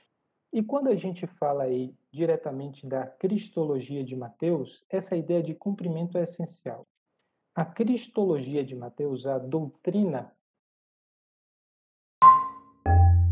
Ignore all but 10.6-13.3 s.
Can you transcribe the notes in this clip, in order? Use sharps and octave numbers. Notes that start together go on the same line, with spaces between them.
C6
F2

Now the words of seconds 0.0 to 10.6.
E quando a gente fala aí diretamente da cristologia de Mateus, essa ideia de cumprimento é essencial. A cristologia de Mateus, a doutrina